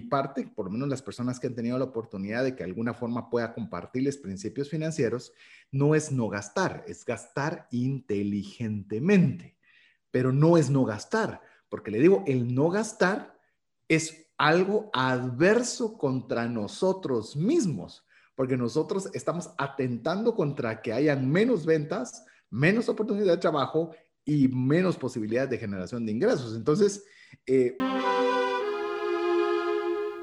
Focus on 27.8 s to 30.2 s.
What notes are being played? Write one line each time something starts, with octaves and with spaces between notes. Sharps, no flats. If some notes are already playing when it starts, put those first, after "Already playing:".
Already playing: G3 C4
G4 B4
F4 G#4